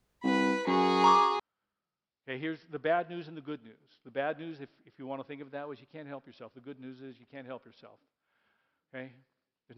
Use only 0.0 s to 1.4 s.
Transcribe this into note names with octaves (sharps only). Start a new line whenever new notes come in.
C2 B4 B5
F#2 F#4 G#4
A#5 C#6 D6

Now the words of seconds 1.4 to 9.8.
Okay, here's the bad news and the good news. The bad news, if, if you want to think of it that way, is you can't help yourself. The good news is you can't help yourself. Okay? There's